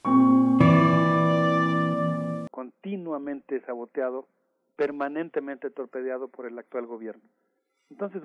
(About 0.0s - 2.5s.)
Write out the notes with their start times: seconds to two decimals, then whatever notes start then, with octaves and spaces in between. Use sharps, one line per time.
0.05 A#2 C4 C#6
0.61 E3 D5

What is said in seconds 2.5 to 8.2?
continuamente saboteado, permanentemente torpedeado por el actual gobierno. Entonces,